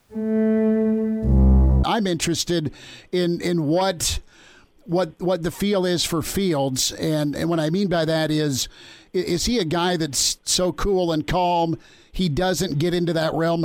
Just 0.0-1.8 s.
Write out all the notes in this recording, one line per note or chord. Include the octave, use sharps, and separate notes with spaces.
A3
C2